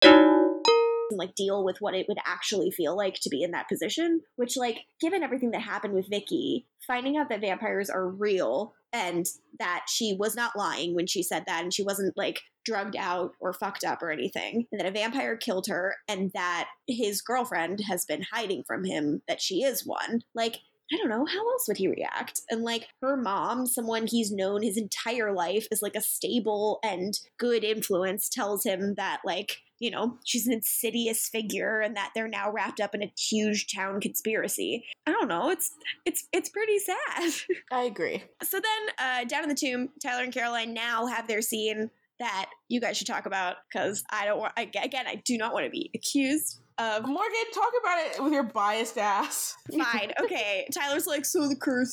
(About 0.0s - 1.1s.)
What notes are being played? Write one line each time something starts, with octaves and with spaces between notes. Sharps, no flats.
D#4 E4 F#4 C#5 D5
A#4 A#5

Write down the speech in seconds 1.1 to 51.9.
and like deal with what it would actually feel like to be in that position, which, like, given everything that happened with Vicki, finding out that vampires are real and that she was not lying when she said that and she wasn't like drugged out or fucked up or anything and that a vampire killed her and that his girlfriend has been hiding from him that she is one. Like I don't know, how else would he react? And like her mom, someone he's known his entire life is like a stable and good influence, tells him that like, you know, she's an insidious figure and that they're now wrapped up in a huge town conspiracy. I don't know, it's it's it's pretty sad. I agree. So then, uh, down in the tomb, Tyler and Caroline now have their scene that you guys should talk about because I don't want. Again, I do not want to be accused of. Morgan, talk about it with your biased ass. Fine, okay. Tyler's like, so the curse